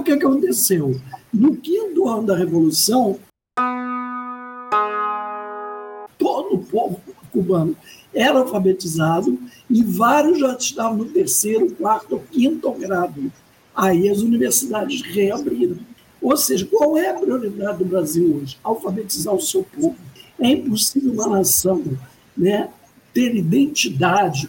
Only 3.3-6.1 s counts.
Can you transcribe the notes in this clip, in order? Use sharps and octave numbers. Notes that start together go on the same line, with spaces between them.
B3
G#3